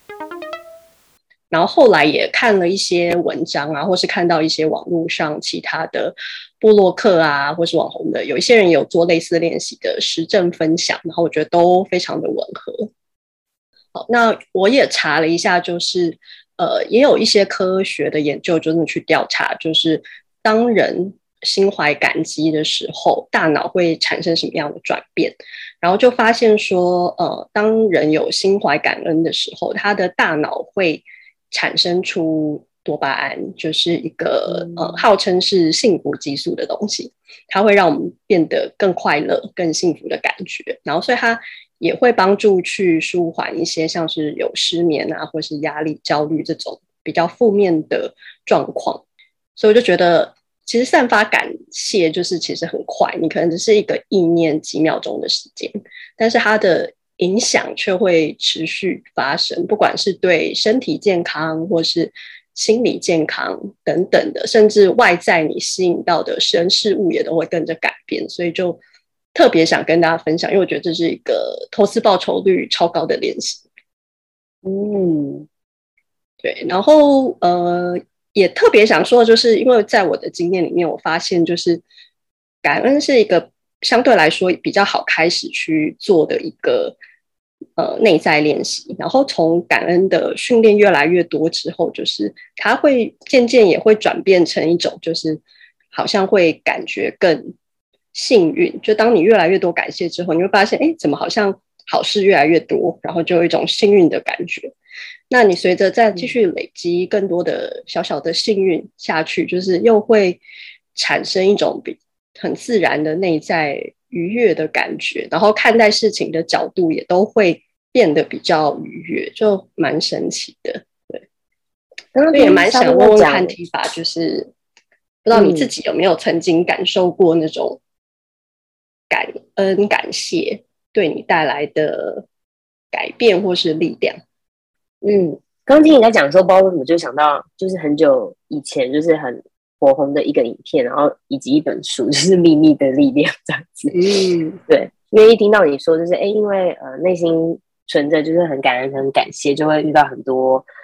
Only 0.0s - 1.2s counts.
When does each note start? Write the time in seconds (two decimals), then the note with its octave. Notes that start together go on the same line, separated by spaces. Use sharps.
0.09 G#4
0.20 D#4
0.31 F4
0.42 D#5
0.53 E5